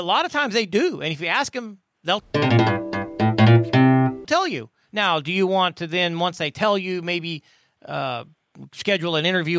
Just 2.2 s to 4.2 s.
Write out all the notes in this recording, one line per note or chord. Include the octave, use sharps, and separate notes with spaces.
D3
C3
A#2
A2
G2
G2
A2
A2
A#2
C3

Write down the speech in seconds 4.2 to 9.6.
tell you. Now, do you want to then, once they tell you, maybe uh, schedule an interview